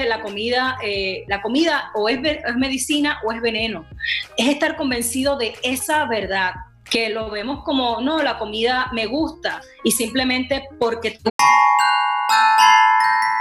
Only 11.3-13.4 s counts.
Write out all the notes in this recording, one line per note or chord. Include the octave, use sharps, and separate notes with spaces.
G#5 A5 B5 C#6 A#6 C7
F#6 G6 F7
A5 E6 F#6 G6 A6 D#7
A5 B5 C6 G#6 A6 C7
G6 A#6
B6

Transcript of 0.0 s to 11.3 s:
la comida, eh, la comida o es, es medicina o es veneno. Es estar convencido de esa verdad que lo vemos como, no, la comida me gusta y simplemente porque te